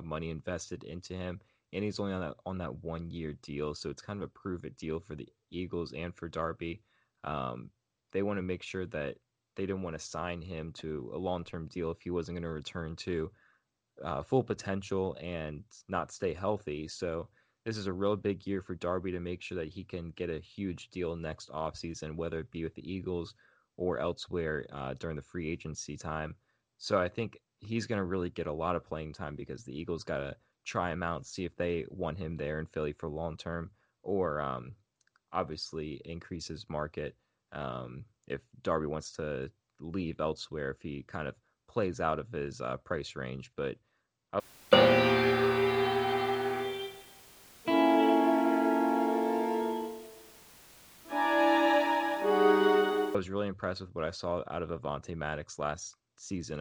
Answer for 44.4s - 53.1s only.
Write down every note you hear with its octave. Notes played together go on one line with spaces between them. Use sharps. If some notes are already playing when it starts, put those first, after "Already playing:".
E2 A#2 E3 G4 C5
A#3 C#4 E4 F4 A4
D4 E4 D5 G#5 A#5
G3 D#4 F#4 G#4 F#5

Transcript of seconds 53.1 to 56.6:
was really impressed with what I saw out of Avonte Maddox last season.